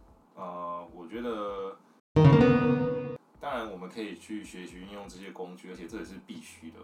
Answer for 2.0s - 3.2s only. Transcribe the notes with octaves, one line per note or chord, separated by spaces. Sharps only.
D#3
C#3
A#3
B3